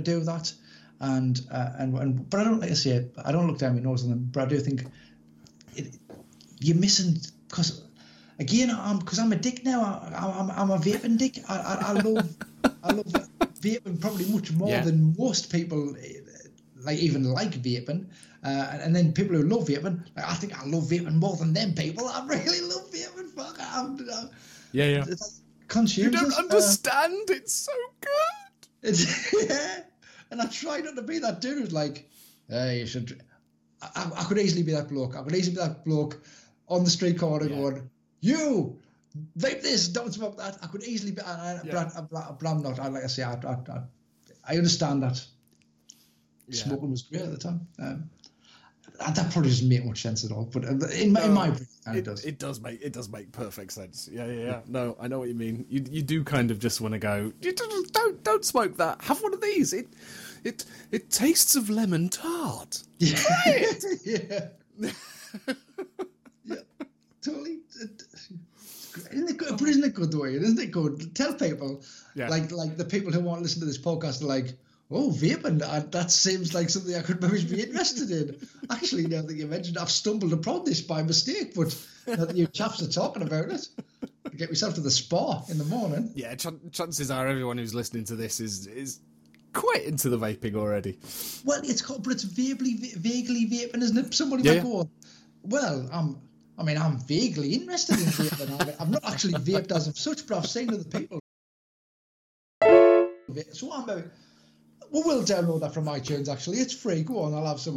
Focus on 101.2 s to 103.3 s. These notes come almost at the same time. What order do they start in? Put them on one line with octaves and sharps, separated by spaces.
E5 A4 F4 C#5